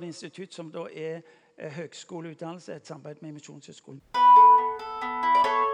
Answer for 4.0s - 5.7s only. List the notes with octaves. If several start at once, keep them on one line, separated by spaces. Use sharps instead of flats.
B3 B4
A4
B3
A4
B3
E4
D5
B3 A4 C#5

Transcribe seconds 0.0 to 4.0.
det institutt som da er uh, høgskoleutdannelse. Et samarbeid med Misjonshøgskolen.